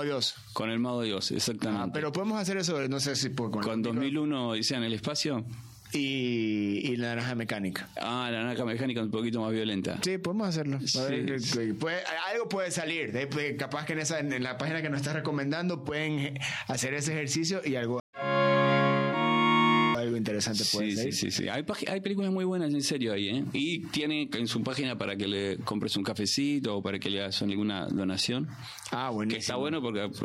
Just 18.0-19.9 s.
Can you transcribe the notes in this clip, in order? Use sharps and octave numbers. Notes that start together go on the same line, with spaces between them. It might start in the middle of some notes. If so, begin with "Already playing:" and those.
C#3 G#3 C#4 F4 C#5 F5
D#3 A#3 F4 A#5 C#6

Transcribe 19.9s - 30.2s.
algo interesante puede Sí, salir. sí, sí, sí. Hay, hay películas muy buenas en serio ahí, ¿eh? Y tiene en su página para que le compres un cafecito o para que le hagas alguna donación. Ah, Que buenísimo. está bueno porque